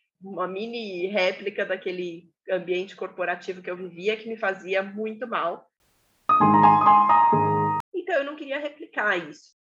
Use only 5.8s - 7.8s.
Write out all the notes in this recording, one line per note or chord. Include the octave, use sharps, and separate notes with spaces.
D#6
G#2 D#3 G#3 G#5 C6
A#5
G#5 C6
D#6
G#5 C6
A#5 D#6
G#2 D#3 G#3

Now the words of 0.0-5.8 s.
uma mini réplica daquele ambiente corporativo que eu vivia que me fazia muito mal.